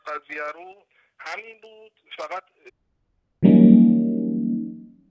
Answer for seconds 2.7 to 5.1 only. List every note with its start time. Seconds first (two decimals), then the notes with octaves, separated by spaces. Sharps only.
3.43 E3 F#3 G3 A#3 C#4 D#4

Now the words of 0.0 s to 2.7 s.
قضیه رو همین بود. فقط